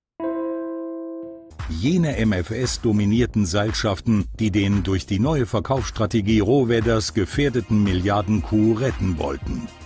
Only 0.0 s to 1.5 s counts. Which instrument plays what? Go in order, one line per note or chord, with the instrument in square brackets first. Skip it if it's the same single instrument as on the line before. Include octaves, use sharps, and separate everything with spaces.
[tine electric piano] E4 C5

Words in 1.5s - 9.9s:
jene MFS-dominierten Seilschaften, die den durch die neue Verkaufsstrategie Rohwedders gefährdeten Milliarden-Coup retten wollten.